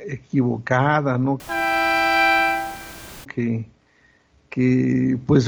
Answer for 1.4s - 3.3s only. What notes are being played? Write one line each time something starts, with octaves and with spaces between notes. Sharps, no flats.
E4 G5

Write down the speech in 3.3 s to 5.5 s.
Que, que pues